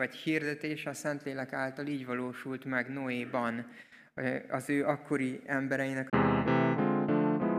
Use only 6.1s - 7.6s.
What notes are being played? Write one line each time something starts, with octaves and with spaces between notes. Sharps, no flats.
E2 C3 G#3
C3 E3 A3
D3 G#3 C4 F4
D3 F3 A3 D4
F3 G#3 B3 E4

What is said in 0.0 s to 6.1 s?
vagy hirdetése a Szentlélek által így valósult meg Noéban, az ő akkori embereinek